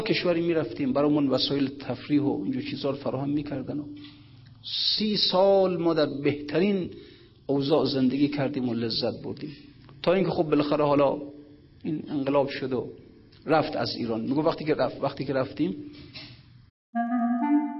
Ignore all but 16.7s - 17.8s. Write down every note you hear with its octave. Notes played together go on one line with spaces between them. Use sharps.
A#3
B3
A#3
D4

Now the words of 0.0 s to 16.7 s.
کشوری می‌رفتیم برامون وسایل تفریح و اینجور چیزا فراهم می‌کردن و سی سال ما در بهترین اوضاع زندگی کردیم و لذت بردیم. تا اینکه خب بالاخره حالا این انقلاب شد و رفت از ایران. میگو وقتی که رفت وقتی که رفتیم